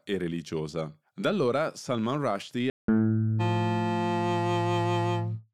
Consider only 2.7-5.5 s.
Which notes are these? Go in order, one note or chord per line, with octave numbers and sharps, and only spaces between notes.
A2
F3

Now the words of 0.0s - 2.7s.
e religiosa. Da allora Salman Rushdie